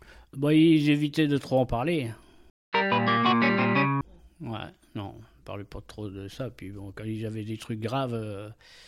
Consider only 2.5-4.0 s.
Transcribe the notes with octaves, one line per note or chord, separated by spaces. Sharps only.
G3 A#4
A#2 B4
A#3
A#2 F#4
G3 C#4
A#2 C4
C#3 C#4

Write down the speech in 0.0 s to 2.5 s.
Bah, Ils évitaient de trop en parler.